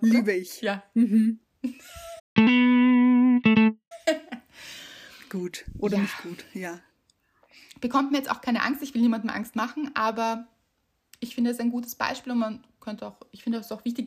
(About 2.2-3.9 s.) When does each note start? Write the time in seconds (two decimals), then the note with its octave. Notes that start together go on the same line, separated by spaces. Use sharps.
2.38 A3
2.47 B3
3.46 A3
3.57 A3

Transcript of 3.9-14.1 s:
Gut. Oder Ja. nicht gut. Ja. Bekommt mir jetzt auch keine Angst, ich will niemandem Angst machen, aber ich finde es ein gutes Beispiel und man könnte auch, ich finde es auch wichtig,